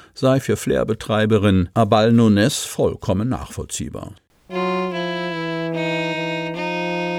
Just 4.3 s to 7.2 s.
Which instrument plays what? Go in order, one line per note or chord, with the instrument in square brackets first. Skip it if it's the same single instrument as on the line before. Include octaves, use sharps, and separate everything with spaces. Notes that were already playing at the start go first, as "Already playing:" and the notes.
[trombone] F#3 [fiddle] F4
[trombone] F3 [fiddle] E4
[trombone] E3
[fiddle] D#4
[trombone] E3
[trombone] F3 [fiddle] D#4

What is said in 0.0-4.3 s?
sei für Flair-Betreiberin Abal Nunes vollkommen nachvollziehbar.